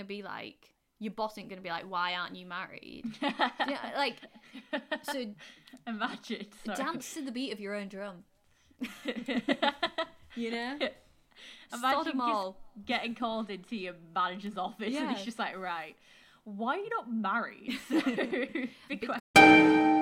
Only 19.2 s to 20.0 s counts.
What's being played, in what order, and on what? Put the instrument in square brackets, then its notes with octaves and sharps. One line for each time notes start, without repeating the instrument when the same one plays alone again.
[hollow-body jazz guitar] D#4 A4 [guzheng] G5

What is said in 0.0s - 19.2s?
be like, your boss ain't going to be like, why aren't you married? yeah, like, so Imagine. Sorry. dance to the beat of your own drum. you know? Imagine all. getting called into your manager's office and Yeah. it's just like, right, why are you not married? Big, Big question.